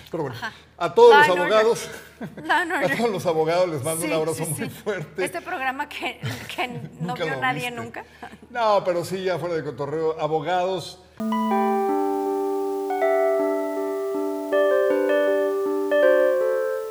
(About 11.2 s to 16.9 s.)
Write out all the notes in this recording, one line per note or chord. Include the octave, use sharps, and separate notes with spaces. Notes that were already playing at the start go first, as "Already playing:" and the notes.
Already playing: A3
B5
G4 G5
D4
G4
D4
F#5
G4 E5
D4
G4
D4
G4 D5
C5
D4 B4
D5
G4
D4
D5
F#4 C5
A4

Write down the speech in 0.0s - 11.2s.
Pero bueno, a todos los no, abogados, No, a todos los abogados les mando Sí, un abrazo sí, muy sí. fuerte. Este programa que, que no vio nadie viste. nunca. No, pero sí, ya fuera de cotorreo, abogados,